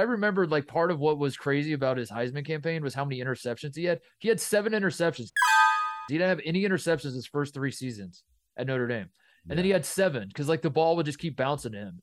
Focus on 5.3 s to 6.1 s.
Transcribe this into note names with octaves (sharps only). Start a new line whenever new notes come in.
A5 B5 D#6 G6 G#6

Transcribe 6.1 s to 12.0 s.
He didn't have any interceptions his first three seasons at Notre Dame. And then he had seven because like the ball would just keep bouncing to him.